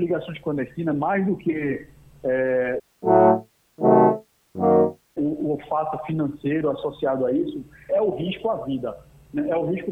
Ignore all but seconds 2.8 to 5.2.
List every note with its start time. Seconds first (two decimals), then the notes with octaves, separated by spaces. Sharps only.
3.05 A2 F#3 A3
3.81 C3 D#3 F#3 A3
4.57 F#2 D#3 F#3 A#3